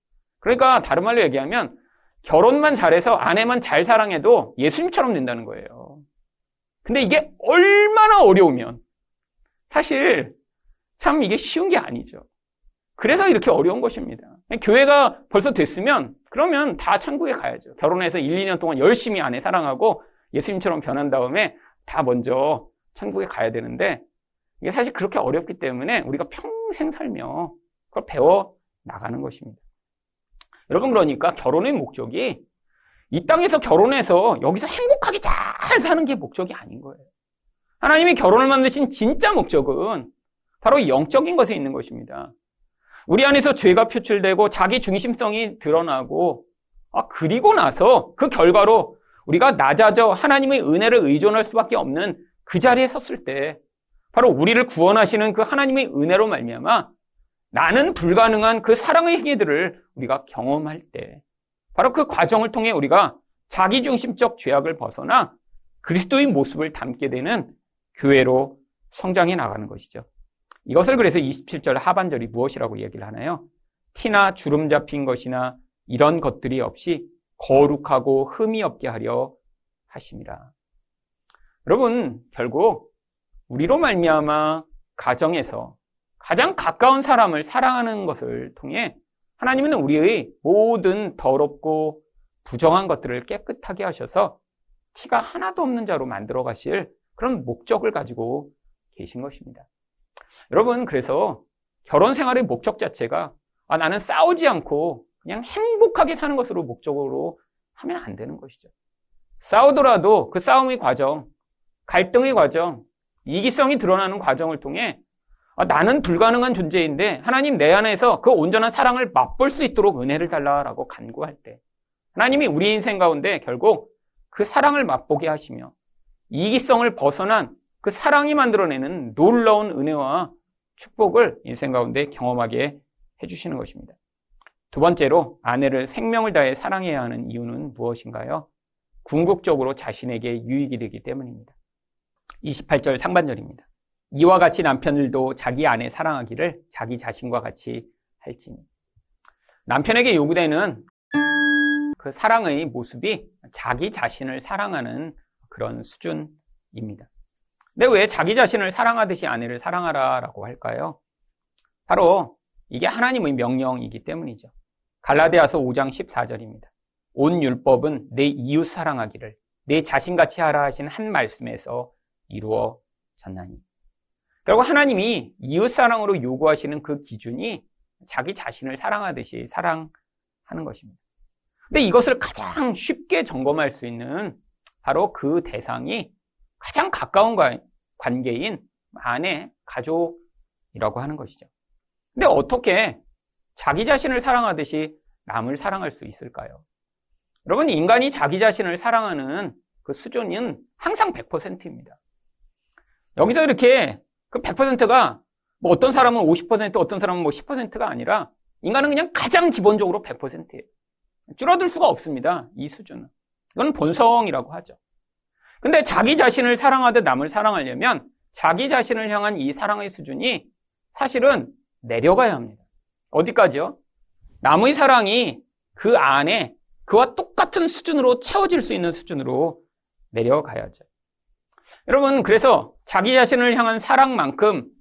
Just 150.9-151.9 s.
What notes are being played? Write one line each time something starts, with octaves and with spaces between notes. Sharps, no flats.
D4 G#6